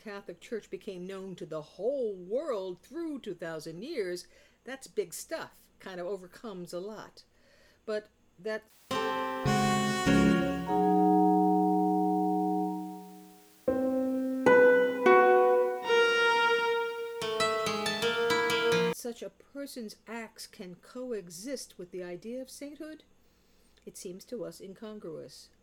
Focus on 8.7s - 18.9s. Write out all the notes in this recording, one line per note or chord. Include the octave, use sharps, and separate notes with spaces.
C4 G4 A4
C#3 G#3 F#4
C#2 F3 A#4 C#5
F#3 D#4 G#4 F#5 A#5
C4
B4
F#4
A#4 A#5
A3
E5
G#3
A5
A#3
E4
A#3
F3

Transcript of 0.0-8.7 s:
Catholic Church became known to the whole world through 2,000 years that's big stuff, kind of overcomes a lot. But that